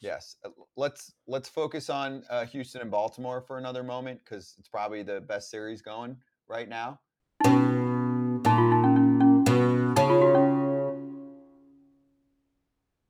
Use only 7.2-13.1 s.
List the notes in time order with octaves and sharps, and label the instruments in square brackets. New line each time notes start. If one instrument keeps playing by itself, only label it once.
[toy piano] D#4
[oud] B2 [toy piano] C#4
[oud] A#2 [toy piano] D#4
[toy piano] F4
D#4
C#4
C#4
C#4
[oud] B2
[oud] C#3 [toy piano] D#4
[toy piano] F4
F#4
C#4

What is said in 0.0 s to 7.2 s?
Yes. Uh, Let's let's focus on uh, Houston and Baltimore for another moment because it's probably the best series going right now.